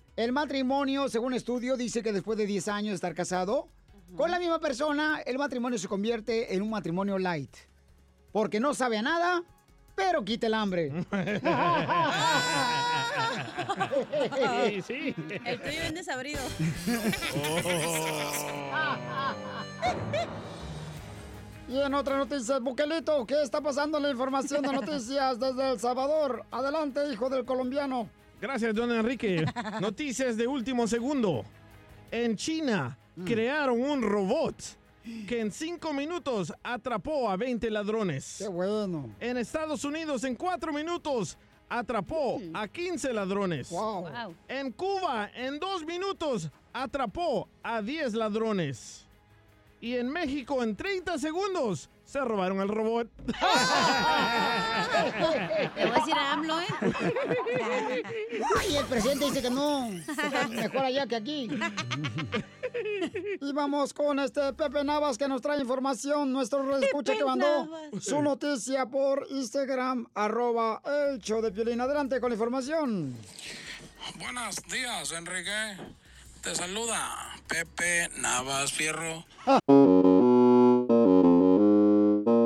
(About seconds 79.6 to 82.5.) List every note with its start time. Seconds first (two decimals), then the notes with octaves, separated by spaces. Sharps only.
79.69 C#3
79.86 F#2
80.03 F#2
80.20 B2
80.89 A#2
81.06 F#2
81.23 F2
81.41 F#2
81.58 G#2
82.26 A#2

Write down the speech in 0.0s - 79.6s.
El matrimonio, según estudio, dice que después de 10 años de estar casado, con la misma persona, el matrimonio se convierte en un matrimonio light. Porque no sabe a nada, pero quita el hambre. Sí, sí. El tuyo bien desabrido. Y en otra noticia, Buquelito, ¿qué está pasando en la información de noticias desde El Salvador? Adelante, hijo del colombiano. Gracias, don Enrique. Noticias de último segundo. En China crearon un robot que en cinco minutos atrapó a 20 ladrones. Qué bueno. En Estados Unidos, en cuatro minutos, atrapó a 15 ladrones. Wow. En Cuba, en dos minutos, atrapó a 10 ladrones. Y en México, en 30 segundos, se robaron el robot. Le voy a decir a AMLO, ¿eh? Ay, el presidente dice que no. mejor allá que aquí. Y vamos con este Pepe Navas que nos trae información. Nuestro escucha que mandó Navas. su noticia por Instagram, arroba el show de Piolín. Adelante con la información. Buenos días, Enrique. Te saluda Pepe Navas Fierro.